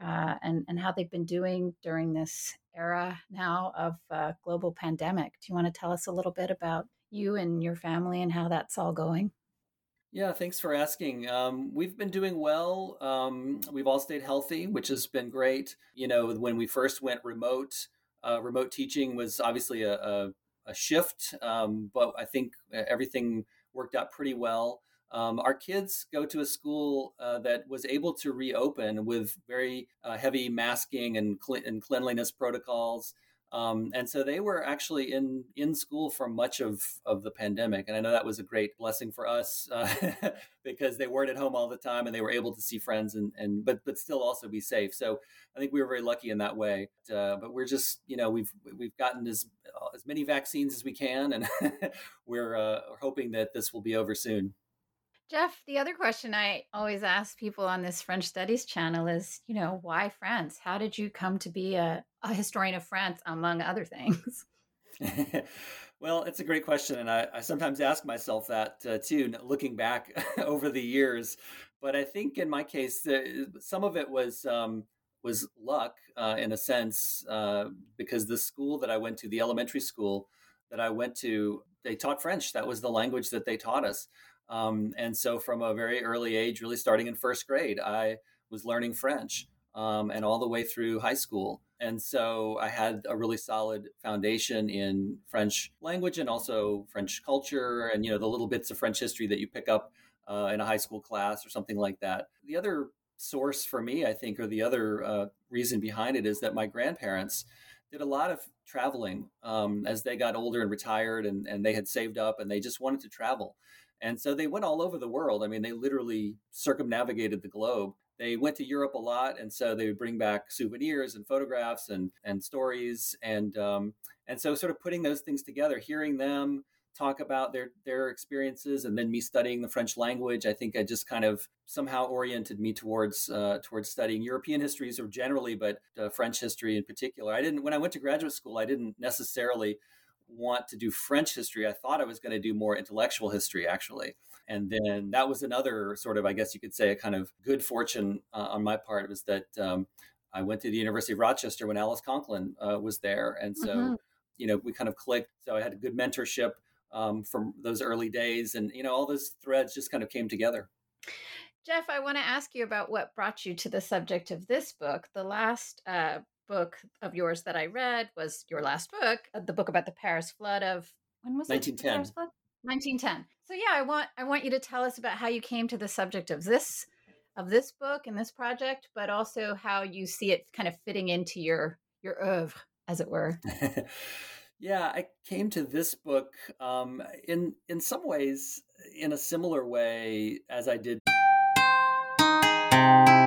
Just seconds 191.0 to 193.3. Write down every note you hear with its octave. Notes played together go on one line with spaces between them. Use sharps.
G5
C5
D#4
G#4
C3
E4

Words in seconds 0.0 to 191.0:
uh, and, and how they've been doing during this era now of uh, global pandemic. Do you want to tell us a little bit about you and your family and how that's all going? Yeah, thanks for asking. Um, we've been doing well. Um, we've all stayed healthy, which has been great. You know, when we first went remote, uh, remote teaching was obviously a, a, a shift, um, but I think everything worked out pretty well. Um, our kids go to a school uh, that was able to reopen with very uh, heavy masking and, cl- and cleanliness protocols. Um, and so they were actually in in school for much of of the pandemic, and I know that was a great blessing for us uh, because they weren't at home all the time and they were able to see friends and and but but still also be safe. So I think we were very lucky in that way. Uh, but we're just you know we've we've gotten as as many vaccines as we can, and we're uh, hoping that this will be over soon. Jeff, the other question I always ask people on this French Studies channel is, you know, why France? How did you come to be a, a historian of France, among other things? well, it's a great question. And I, I sometimes ask myself that uh, too, looking back over the years. But I think in my case, uh, some of it was. Um, was luck uh, in a sense uh, because the school that I went to, the elementary school that I went to, they taught French. That was the language that they taught us. Um, and so from a very early age, really starting in first grade, I was learning French um, and all the way through high school. And so I had a really solid foundation in French language and also French culture and, you know, the little bits of French history that you pick up uh, in a high school class or something like that. The other source for me, I think, or the other uh, reason behind it is that my grandparents did a lot of traveling um, as they got older and retired and, and they had saved up and they just wanted to travel. And so they went all over the world. I mean, they literally circumnavigated the globe. They went to Europe a lot, and so they would bring back souvenirs and photographs and and stories, and um, and so sort of putting those things together, hearing them talk about their their experiences, and then me studying the French language, I think I just kind of somehow oriented me towards uh, towards studying European histories or generally, but uh, French history in particular. I didn't when I went to graduate school, I didn't necessarily want to do French history. I thought I was going to do more intellectual history, actually. And then that was another sort of, I guess you could say, a kind of good fortune uh, on my part was that um, I went to the University of Rochester when Alice Conklin uh, was there. And so, mm-hmm. you know, we kind of clicked. So I had a good mentorship um, from those early days. And, you know, all those threads just kind of came together. Jeff, I want to ask you about what brought you to the subject of this book. The last uh, book of yours that I read was your last book, uh, the book about the Paris flood of when was 1910. it? 1910. 1910. So yeah, I want I want you to tell us about how you came to the subject of this of this book and this project, but also how you see it kind of fitting into your your oeuvre, as it were. yeah, I came to this book um, in in some ways in a similar way as I did